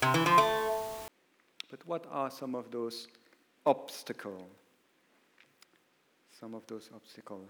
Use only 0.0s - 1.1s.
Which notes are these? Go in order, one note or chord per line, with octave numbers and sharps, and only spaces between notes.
C3
E3
F3
A3